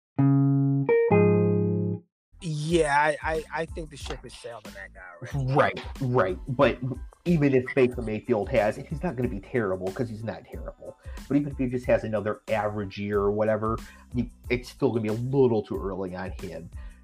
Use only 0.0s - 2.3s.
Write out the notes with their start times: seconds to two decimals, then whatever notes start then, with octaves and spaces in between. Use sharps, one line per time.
0.19 C#3
0.89 A#4
1.11 G#2 F3 G#4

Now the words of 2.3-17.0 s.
Yeah, I, I I think the ship has sailed on that guy already. Right, right. But even if Baker Mayfield has, he's not going to be terrible because he's not terrible. But even if he just has another average year or whatever, you, it's still going to be a little too early on him.